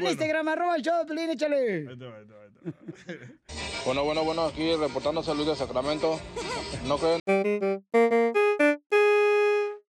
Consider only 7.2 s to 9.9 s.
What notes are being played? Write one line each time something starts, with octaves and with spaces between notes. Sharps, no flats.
G3
G#3
G3
A#3
A#3
G#4
D4
G#4